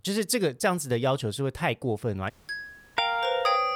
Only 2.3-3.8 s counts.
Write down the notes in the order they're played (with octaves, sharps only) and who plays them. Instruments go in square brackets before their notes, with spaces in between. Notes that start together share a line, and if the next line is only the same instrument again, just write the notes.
[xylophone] G#6
[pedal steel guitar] A#4 F5 [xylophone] G5
[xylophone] B4 C5
[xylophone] C#5 G5 [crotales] D#6 D7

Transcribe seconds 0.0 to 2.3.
就是这个这样子的要求是会太过分吗？